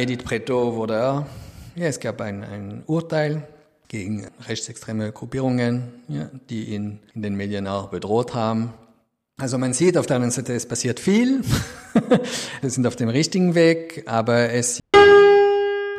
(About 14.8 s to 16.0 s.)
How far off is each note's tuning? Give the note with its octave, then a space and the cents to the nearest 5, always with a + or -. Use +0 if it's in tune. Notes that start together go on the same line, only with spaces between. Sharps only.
G#4 -45